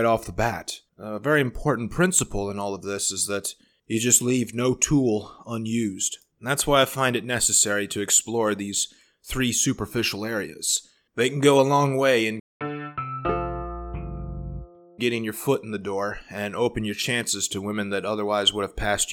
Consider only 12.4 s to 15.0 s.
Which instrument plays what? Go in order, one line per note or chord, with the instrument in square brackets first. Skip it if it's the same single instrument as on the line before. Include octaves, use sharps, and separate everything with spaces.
[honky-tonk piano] D3
[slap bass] C3 [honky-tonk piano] E6
[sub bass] A#1 [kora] F3 A4
[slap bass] F#1 E3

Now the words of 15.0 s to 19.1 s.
getting your foot in the door and open your chances to women that otherwise would have passed